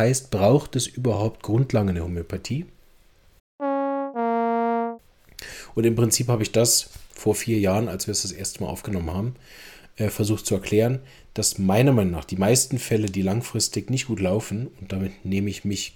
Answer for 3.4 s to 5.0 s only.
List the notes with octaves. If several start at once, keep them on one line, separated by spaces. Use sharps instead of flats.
C#4
A#3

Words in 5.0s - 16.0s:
Und im Prinzip habe ich das vor vier Jahren, als wir es das erste Mal aufgenommen haben, äh, versucht zu erklären, dass meiner Meinung nach die meisten Fälle, die langfristig nicht gut laufen, und damit nehme ich mich